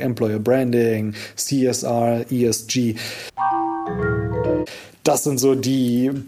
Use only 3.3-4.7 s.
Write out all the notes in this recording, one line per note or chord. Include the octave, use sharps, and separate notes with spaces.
G5 A#5 B5 C#6 D6 G6
E4
D2 B2 E3 F#3 G#4 F5
A2 E3 E4 F6 A#6
A4 B4 A#5
D#4 F4 B4 C#5 D#5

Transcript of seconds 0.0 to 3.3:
Employer Branding, CSR, ESG.